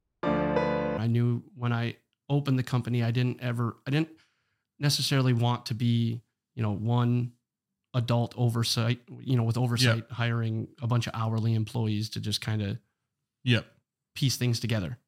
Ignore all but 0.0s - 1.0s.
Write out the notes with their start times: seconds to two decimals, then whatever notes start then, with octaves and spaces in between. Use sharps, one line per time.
0.23 D2 D3 F3 D5
0.56 B4